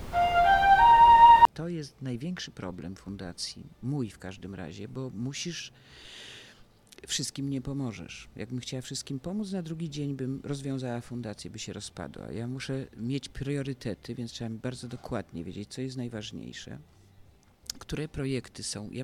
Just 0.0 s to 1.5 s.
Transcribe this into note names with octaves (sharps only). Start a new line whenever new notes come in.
F5
G5
A#5